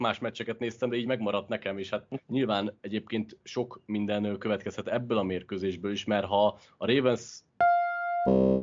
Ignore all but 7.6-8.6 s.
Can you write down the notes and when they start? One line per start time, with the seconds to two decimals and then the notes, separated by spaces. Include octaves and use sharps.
7.61 F5
8.26 C2